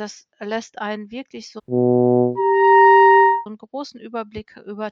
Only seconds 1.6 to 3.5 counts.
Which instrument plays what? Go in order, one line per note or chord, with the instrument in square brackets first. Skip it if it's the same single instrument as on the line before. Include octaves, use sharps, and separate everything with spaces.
[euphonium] B2
[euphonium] G4 [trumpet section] A#5